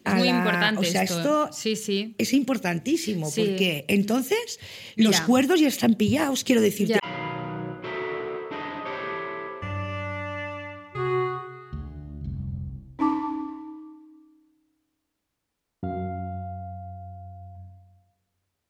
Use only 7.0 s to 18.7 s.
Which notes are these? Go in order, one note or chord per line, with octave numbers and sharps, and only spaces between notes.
B1 D#3 F#3 F5 B5
E4 F#4 A4 A#4 C5 E5
D4 E4 G#4 C5 D#5
E4 G4 A4 C5 C#5
G2 F#3 D4
C3 F#4 G#4
D2
F1 C2
C#4 D#4 A5 D6
F#2 F5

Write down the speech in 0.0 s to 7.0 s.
muy importante. O sea, esto, sí, sí. es importantísimo porque entonces los cuerdos ya están pillados, quiero decirte.